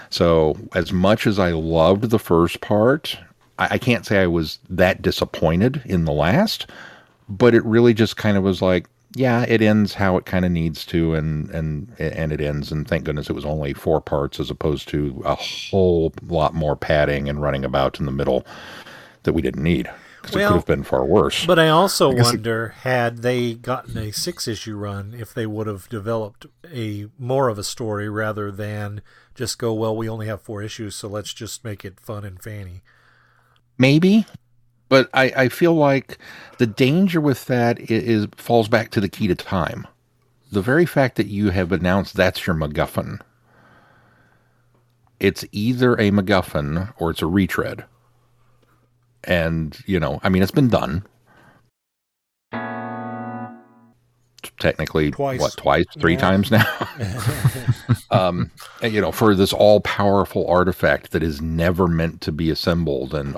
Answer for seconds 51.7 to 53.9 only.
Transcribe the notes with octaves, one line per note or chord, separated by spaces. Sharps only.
A#2 A3 B3 C#4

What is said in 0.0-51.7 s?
So, as much as I loved the first part, I, I can't say I was that disappointed in the last, but it really just kind of was like, yeah, it ends how it kind of needs to, and and and it ends. And thank goodness it was only four parts as opposed to a whole lot more padding and running about in the middle that we didn't need. Because well, it could have been far worse. But I also I wonder, it, had they gotten a six issue run, if they would have developed a more of a story rather than just go, well, we only have four issues, so let's just make it fun and fanny. Maybe, but I, I feel like the danger with that is, is falls back to the key to time. The very fact that you have announced that's your MacGuffin, it's either a MacGuffin or it's a retread. And, you know, I mean, it's been done